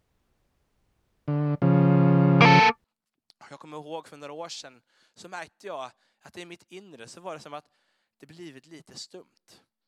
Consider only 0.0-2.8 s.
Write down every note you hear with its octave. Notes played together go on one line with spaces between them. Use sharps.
D3
C#3 F3
A#3 A4